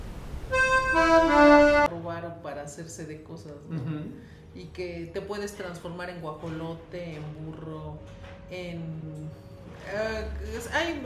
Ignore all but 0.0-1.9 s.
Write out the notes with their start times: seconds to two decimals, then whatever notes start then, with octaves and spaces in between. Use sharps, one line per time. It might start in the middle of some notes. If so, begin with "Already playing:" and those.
0.52 C5
0.94 E4
1.28 D4
1.57 D4